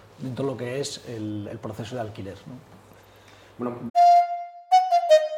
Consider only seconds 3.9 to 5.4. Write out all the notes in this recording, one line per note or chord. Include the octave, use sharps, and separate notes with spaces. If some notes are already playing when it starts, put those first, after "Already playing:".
F5
F#5
F5
D#5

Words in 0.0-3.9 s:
dentro de lo que es el, el proceso de alquiler. ¿no? Bueno,